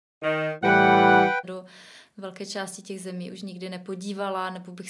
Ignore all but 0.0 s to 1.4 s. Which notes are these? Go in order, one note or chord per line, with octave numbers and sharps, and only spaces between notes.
D#3
A2 E3 G3 B4 F#5 G5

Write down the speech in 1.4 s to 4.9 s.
do velké části těch zemí už nikdy nepodívala, nebo bych